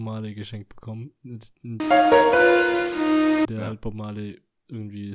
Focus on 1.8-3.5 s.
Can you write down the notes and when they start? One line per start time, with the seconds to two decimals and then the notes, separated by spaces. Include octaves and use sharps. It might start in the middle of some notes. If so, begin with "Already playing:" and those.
Already playing: D#4
1.91 C#5 F5
2.12 A#4 C#5
2.33 F4 B4
2.96 D#4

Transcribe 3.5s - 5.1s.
der ja. halt Bob Marley irgendwie